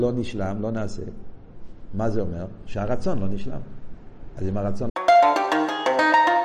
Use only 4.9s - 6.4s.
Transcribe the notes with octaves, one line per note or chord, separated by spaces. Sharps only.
F#3
F5
D3
G4
D#3
G#4
C3
D#4
A#5
F4